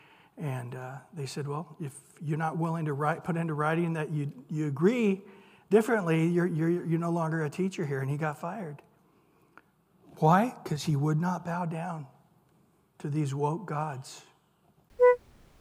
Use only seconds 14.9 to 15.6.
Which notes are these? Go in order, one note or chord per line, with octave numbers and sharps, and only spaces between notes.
B4